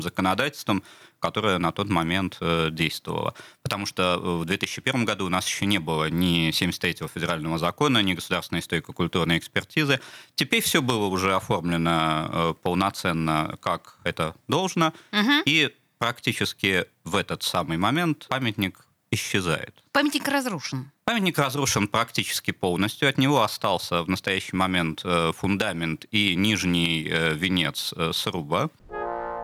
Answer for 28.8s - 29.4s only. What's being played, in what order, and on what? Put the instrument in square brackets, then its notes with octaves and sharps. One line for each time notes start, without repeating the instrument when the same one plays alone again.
[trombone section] A#2 F3 G#4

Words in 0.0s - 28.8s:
законодательством, которая на тот момент э, действовала. Потому что в 2001 году у нас еще не было ни 73-го федерального закона, ни государственной историко-культурной экспертизы. Теперь все было уже оформлено э, полноценно, как это должно. Угу. И практически в этот самый момент памятник исчезает. Памятник разрушен. Памятник разрушен практически полностью. От него остался в настоящий момент э, фундамент и нижний венец сруба.